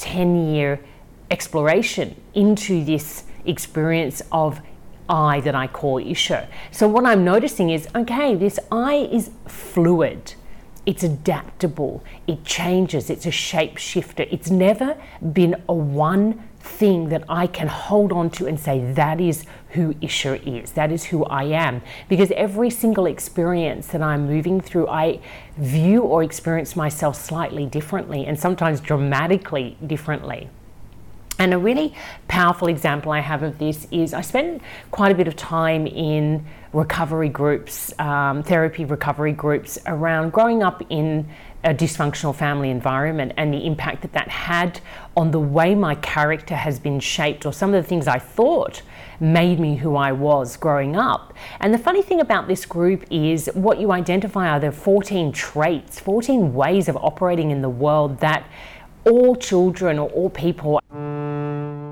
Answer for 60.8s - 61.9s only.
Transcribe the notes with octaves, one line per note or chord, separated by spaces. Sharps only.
D3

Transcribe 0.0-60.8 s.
10 year exploration into this experience of I that I call Isha. So, what I'm noticing is okay, this I is fluid it's adaptable, it changes, it's a shapeshifter. It's never been a one thing that I can hold on to and say, that is who Isha is, that is who I am. Because every single experience that I'm moving through, I view or experience myself slightly differently and sometimes dramatically differently. And a really powerful example I have of this is I spend quite a bit of time in recovery groups, um, therapy recovery groups around growing up in a dysfunctional family environment and the impact that that had on the way my character has been shaped or some of the things I thought made me who I was growing up. And the funny thing about this group is what you identify are the 14 traits, 14 ways of operating in the world that all children or all people